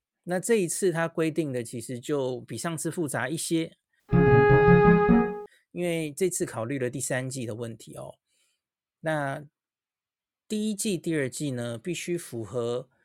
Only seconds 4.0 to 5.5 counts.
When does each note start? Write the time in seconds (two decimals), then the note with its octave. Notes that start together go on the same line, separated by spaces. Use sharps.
4.13 C#3 F3 G#4
4.26 C3
4.31 A#2 C#3
4.49 C3 D#3
4.67 C#3 F3
4.85 F3 G#3
5.09 F#3 A#3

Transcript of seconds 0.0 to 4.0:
那这一次它规定的其实就比上次复杂一些，